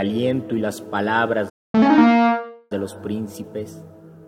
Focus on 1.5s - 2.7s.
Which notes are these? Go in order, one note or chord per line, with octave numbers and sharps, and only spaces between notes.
A3
C#4
D#4
A#3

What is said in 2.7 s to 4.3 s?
de los príncipes?